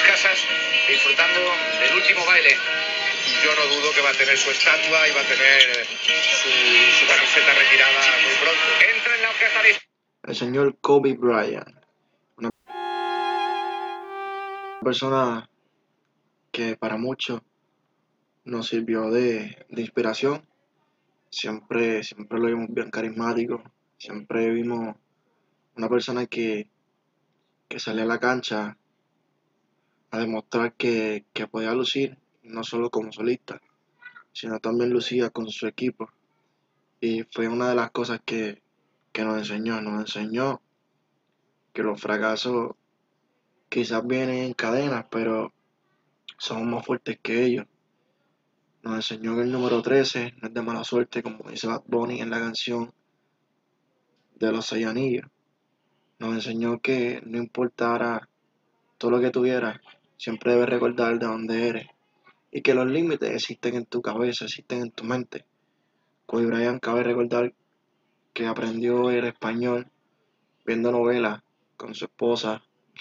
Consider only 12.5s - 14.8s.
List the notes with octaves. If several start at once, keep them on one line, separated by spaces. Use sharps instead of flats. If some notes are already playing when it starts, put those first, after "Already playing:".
F4 G4 G#5
G4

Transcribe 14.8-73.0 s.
persona que para muchos nos sirvió de, de inspiración. Siempre, siempre lo vimos bien carismático. Siempre vimos una persona que, que salía a la cancha a demostrar que, que podía lucir, no solo como solista, sino también lucía con su equipo. Y fue una de las cosas que, que nos enseñó, nos enseñó que los fracasos quizás vienen en cadenas, pero somos más fuertes que ellos. Nos enseñó que el número 13 no es de mala suerte, como dice Bad Bunny en la canción de los seis anillos. Nos enseñó que no importara todo lo que tuvieras, siempre debes recordar de dónde eres. Y que los límites existen en tu cabeza, existen en tu mente. Kobe Bryant cabe recordar que aprendió el español viendo novelas con su esposa